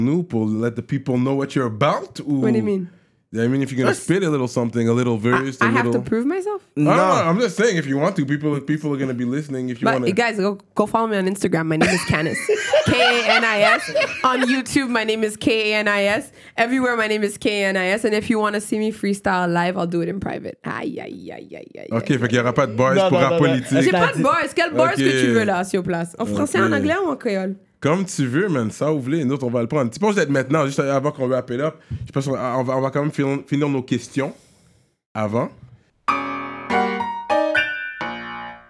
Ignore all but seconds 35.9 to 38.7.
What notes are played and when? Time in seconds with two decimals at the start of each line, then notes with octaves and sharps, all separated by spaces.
36.08 E1 C#4 D6 D#6 D7
36.70 G3 A#3 F#4 F#5
37.00 A#5
37.30 D#4 D5 G#5
37.55 F#6 G6 A6 D7 E7 F7
38.01 A#1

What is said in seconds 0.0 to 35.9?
nous, pour let the people know what you're about? Ou... What do you mean? I mean, if you're gonna spit a little something, a little verse, I a have little... to prove myself. I don't know, I'm just saying, if you want to, people people are gonna be listening. If you want to, guys, go, go follow me on Instagram. My name is Canis. K A N I S. On YouTube, my name is K A N I S. Everywhere, my name is K A N I S. And if you want to see me freestyle live, I'll do it in private. Aïe, aïe, aïe, aïe, aïe. ok, fait qu'il y aura pas de boys Non, pour non, rap non, non. politique. J'ai pas de bars. Quel bars Ok. que tu veux là, sur place? En français, Ok. en anglais ou en créole? Comme tu veux, man, ça ouvre les. Nous autres, on va le prendre. Tu penses d'être maintenant, juste avant qu'on wrap it up. Je pense qu'on va, on va, quand même finir, finir nos questions avant.